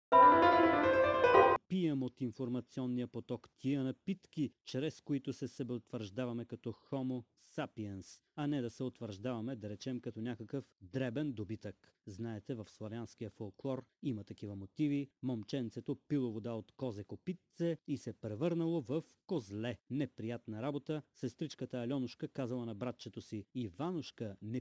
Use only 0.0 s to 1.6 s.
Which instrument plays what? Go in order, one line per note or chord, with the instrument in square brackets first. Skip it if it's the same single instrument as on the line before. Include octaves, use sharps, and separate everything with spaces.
[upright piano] C4 [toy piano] B4 E5 B5
[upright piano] D4
E4
F4
E4
E4
D4
C5
C5
D5
C5
B4
[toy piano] F4 A4 C5 F5 C6 [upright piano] G4